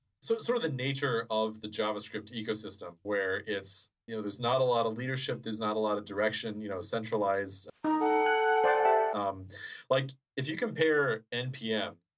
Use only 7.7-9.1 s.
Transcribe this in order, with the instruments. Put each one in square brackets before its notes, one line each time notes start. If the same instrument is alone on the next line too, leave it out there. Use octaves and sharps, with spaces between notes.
[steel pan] D#4 [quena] A#5
[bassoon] A4 [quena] F#5
[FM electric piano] G5 G#5 F#6
[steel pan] C5 D5
[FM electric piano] G4 E5 A5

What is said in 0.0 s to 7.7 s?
so sort of the nature of the JavaScript ecosystem, where it's you know there's not a lot of leadership, there's not a lot of direction, you know, centralized.